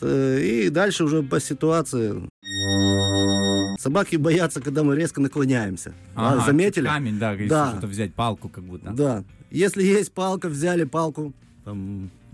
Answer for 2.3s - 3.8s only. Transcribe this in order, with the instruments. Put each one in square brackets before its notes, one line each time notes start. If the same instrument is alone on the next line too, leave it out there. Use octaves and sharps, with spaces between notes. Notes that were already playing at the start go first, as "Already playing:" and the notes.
[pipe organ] G2 A#6